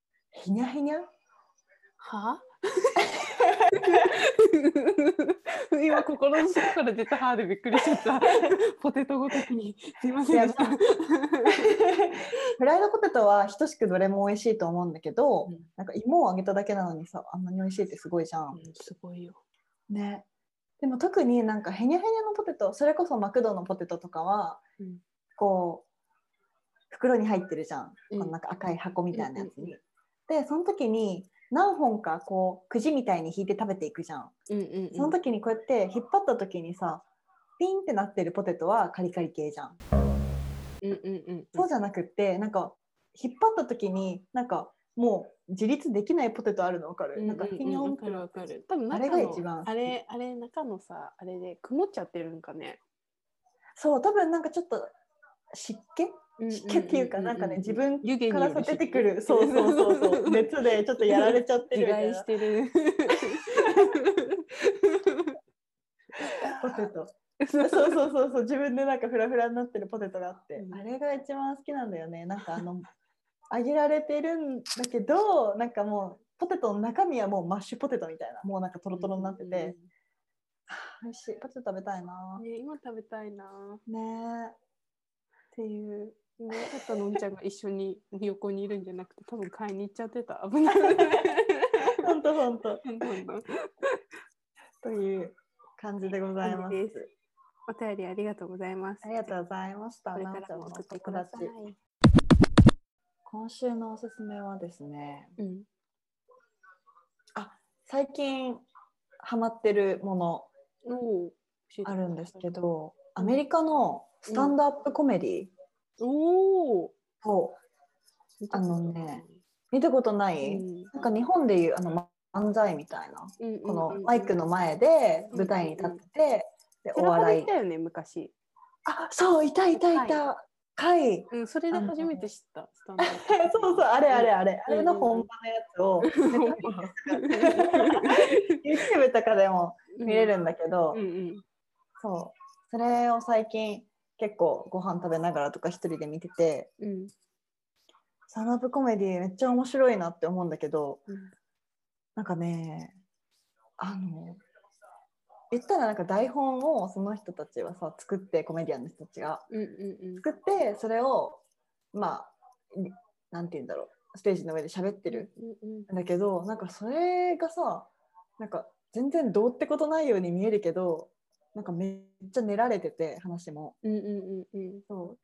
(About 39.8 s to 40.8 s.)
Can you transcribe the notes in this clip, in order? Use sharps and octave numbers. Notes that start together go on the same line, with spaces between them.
C#2